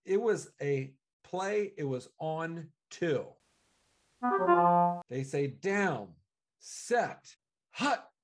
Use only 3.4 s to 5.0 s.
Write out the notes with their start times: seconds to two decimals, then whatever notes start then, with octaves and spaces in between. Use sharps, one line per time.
4.23 B3
4.31 G4
4.39 F#3
4.47 F4
4.55 F3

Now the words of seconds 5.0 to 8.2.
They say down, set, hut.